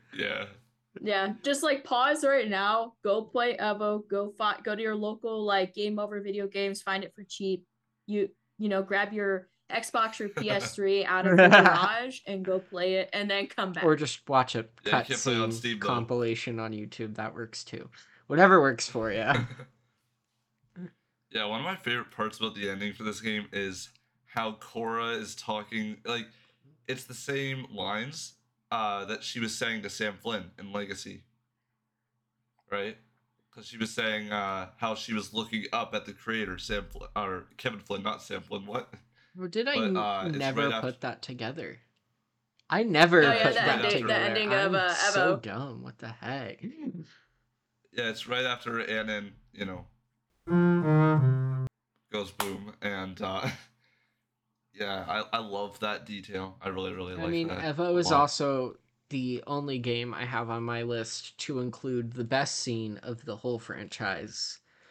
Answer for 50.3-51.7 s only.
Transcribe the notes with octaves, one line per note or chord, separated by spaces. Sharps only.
F3
D#3
C3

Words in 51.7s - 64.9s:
goes boom, and uh, yeah, I, I love that detail. I really really like that. I mean, that. Evo is also the only game I have on my list to include the best scene of the whole franchise,